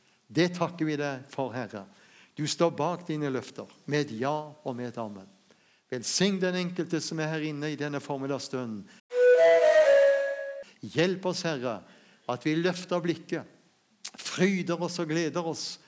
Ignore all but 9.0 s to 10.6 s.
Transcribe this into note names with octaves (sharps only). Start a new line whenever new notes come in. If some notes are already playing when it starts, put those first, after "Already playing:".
B4
E5
D#5
C#5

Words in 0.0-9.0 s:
Det takker vi deg for, Herre. Du står bak dine løfter med et ja og med et amen. Velsign den enkelte som er her inne i denne formiddagsstunden.